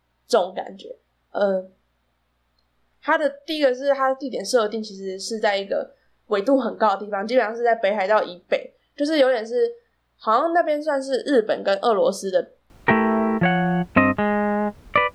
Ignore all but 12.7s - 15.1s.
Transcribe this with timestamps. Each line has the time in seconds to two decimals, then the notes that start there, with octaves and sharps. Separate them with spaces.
12.88 A3 E4 G4 A#4
13.41 F3 C#5 F#5
13.96 G2 C4 D#5
14.18 G#3
14.96 B4 D5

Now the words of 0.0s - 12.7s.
这种感觉。嗯，它的第一个是它的地点设定，其实是在一个纬度很高的地方，基本上是在北海道以北。就是有点是，好像那边算是日本跟俄罗斯的